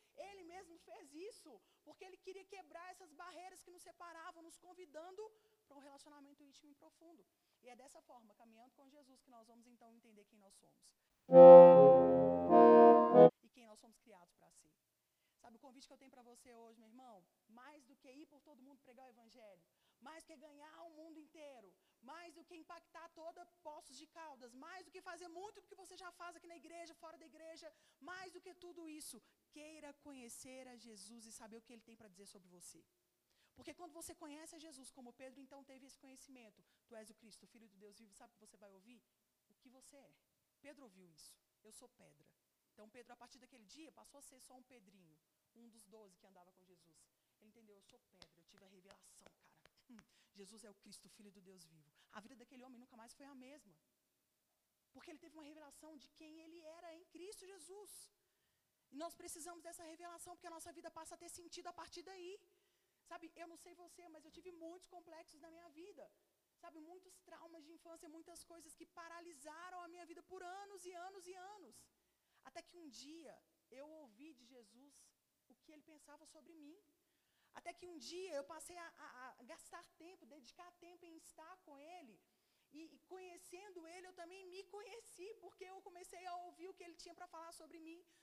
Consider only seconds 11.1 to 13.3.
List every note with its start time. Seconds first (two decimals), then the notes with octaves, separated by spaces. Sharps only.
11.31 F3 C4
11.73 C#3
11.87 F2
12.49 A#3 D#4 F4
13.12 E3 G#3 B3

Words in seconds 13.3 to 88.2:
e quem nós somos criados para ser. Sabe o convite que eu tenho para você hoje, meu irmão? Mais do que ir por todo mundo pregar o evangelho, mais do que ganhar o mundo inteiro, mais do que impactar toda Poços de Caldas, mais do que fazer muito do que você já faz aqui na igreja, fora da igreja, mais do que tudo isso, queira conhecer a Jesus e saber o que ele tem para dizer sobre você. Porque quando você conhece a Jesus, como Pedro então teve esse conhecimento, tu és o Cristo, Filho de Deus vivo, sabe o que você vai ouvir? O que você é. Pedro ouviu isso. Eu sou pedra. Então Pedro, a partir daquele dia, passou a ser só um Pedrinho, um dos doze que andava com Jesus. Ele entendeu, eu sou pedra, eu tive a revelação, cara. Hum, Jesus é o Cristo, Filho do Deus vivo. A vida daquele homem nunca mais foi a mesma. Porque ele teve uma revelação de quem ele era em Cristo Jesus. E nós precisamos dessa revelação, porque a nossa vida passa a ter sentido a partir daí. Sabe, eu não sei você, mas eu tive muitos complexos na minha vida. Sabe, muitos traumas de infância, muitas coisas que paralisaram a minha vida por anos e anos e anos. Até que um dia eu ouvi de Jesus o que ele pensava sobre mim. Até que um dia eu passei a, a, a gastar tempo, dedicar tempo em estar com ele. E, e, conhecendo ele, eu também me conheci, porque eu comecei a ouvir o que ele tinha para falar sobre mim.